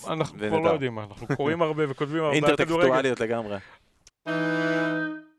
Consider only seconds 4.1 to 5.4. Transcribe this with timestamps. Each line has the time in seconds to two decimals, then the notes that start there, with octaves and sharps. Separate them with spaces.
4.27 E3 D#4